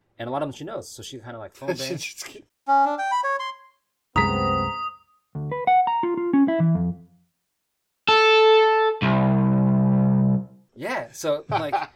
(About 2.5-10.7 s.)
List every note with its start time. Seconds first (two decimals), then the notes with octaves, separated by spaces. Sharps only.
2.68 C#4
2.85 D4
2.98 G5
3.12 B5
3.24 C#5
3.39 C6
4.16 C2 F#2 G#3 B3 C4 A#5 D#6 B6
5.35 D2
5.52 B4
5.67 F#5
5.87 A#5
6.03 F4
6.17 F4
6.33 C#4
6.48 E4
6.60 E3
6.75 F2
8.09 A4
9.02 C2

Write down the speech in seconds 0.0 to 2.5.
And a lot of them she knows. So she kind of like phone bank.